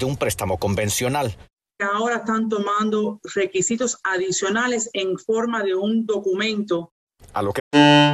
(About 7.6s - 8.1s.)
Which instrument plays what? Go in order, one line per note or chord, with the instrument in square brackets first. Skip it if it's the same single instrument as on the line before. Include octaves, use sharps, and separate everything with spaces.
[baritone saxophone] D3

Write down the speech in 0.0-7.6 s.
un préstamo convencional. Ahora están tomando requisitos adicionales en forma de un documento a lo que